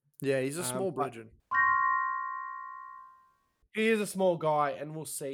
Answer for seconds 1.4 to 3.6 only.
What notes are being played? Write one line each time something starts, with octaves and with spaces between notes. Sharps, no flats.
C6 C#6 F6 G6 A#6